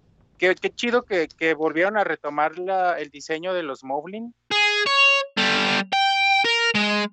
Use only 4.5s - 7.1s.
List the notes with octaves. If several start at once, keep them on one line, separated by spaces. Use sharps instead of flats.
G#4
C#5
G3 A4
G5
A#4
G#3